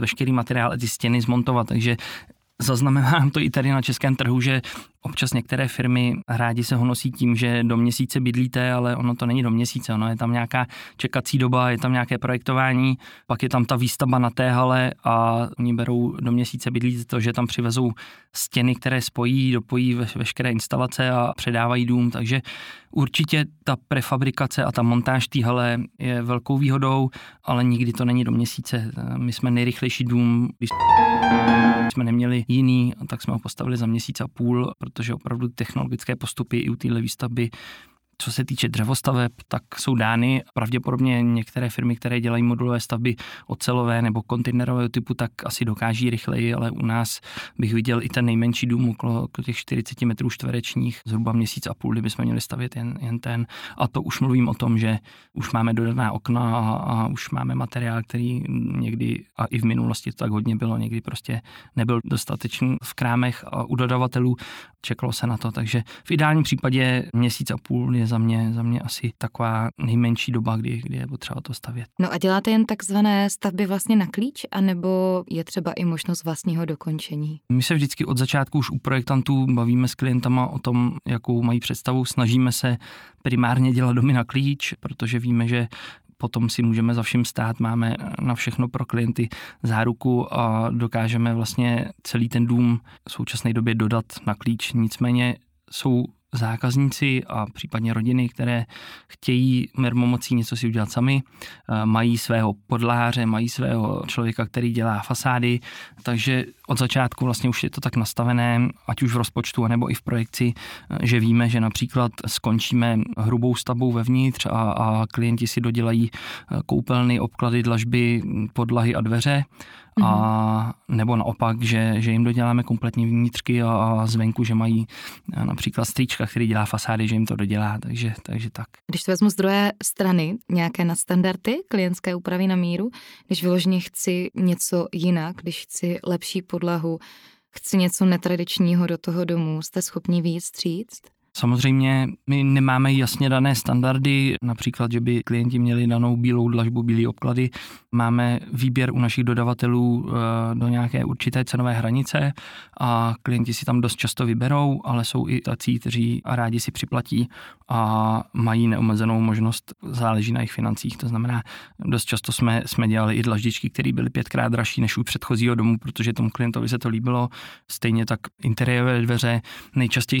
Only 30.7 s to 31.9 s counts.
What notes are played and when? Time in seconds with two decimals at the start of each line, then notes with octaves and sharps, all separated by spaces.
30.71 B5
30.80 A#5
30.89 A5
30.97 A#3 G#5
31.15 A#2
31.22 G5
31.31 A#2
31.48 A#2 G#5
31.64 A#2